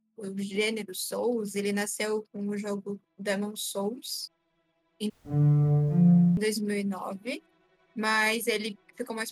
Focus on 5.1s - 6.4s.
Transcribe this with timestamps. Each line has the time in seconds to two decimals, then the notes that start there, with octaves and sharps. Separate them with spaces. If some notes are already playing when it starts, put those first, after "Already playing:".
5.27 D3
5.88 F3